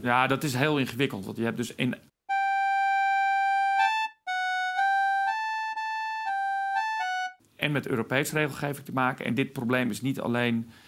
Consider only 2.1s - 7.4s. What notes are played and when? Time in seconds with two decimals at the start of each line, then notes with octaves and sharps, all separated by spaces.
2.29 G5
3.79 A5
4.27 F#5
4.77 G5
5.27 A5
5.76 A5
6.26 G5
6.75 A5
7.00 F#5